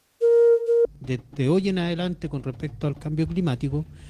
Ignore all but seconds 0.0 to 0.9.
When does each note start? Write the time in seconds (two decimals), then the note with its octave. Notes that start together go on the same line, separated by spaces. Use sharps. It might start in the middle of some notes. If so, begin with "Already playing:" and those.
0.21 A#4
0.67 A#4